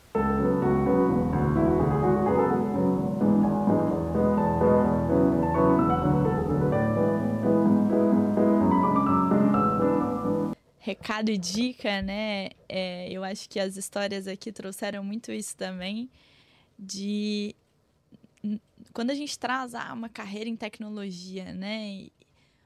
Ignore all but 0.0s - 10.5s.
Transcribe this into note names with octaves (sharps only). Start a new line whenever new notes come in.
C#2 A4
C#3 F#3 B3
C#2 F#4
C#3 F#3 B3
E1
D2 D3
E1 E4
F#4
D2 D3 G#4
G#4
G#1 F#4
F#4
F#2 C#3 F#3 B3 G#4
A4
G#1 F#5
F#2 C#3 F#3 B3
G#1
G#2 E3 G#3 D4
G#1 G#5
G#2 E3 G#3 D4
E2
B2 G#3 B3
E2 A5
B2 G#3 B3
E2
C#3 F#3 B3 E4
E2
A5
C#3 F#3 B3 E4 C#6
E1 E6
F#5
D2 D3 F#3 C#5
B4
E1 A4
G#4
D2 D3 F#3 A4
B4
A2 D5
E3 G#3 B3 E4
A2
E3 G#3 B3 E4
G#2
G#3 B3 E4
G#2
G#3 B3 E4
F#2
B5
C#3 G#3 D4 D6
D6
F#2 E6
C#3 G#3 D4
A1 E6
G#2 E3 B3 D4
A1 D6
G#2 E3 B3 D4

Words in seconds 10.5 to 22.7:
recado e dica, né? É, eu acho que as histórias aqui trouxeram muito isso também, de quando a gente traz ah, uma carreira em tecnologia, né?